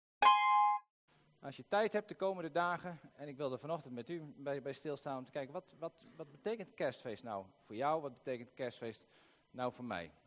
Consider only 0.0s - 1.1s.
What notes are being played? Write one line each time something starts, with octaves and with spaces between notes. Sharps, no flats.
G#5 C6